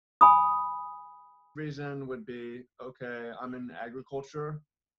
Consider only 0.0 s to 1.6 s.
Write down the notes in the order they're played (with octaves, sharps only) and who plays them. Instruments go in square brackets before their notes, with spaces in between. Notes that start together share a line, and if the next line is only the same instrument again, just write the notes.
[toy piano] G#5 B5 D#6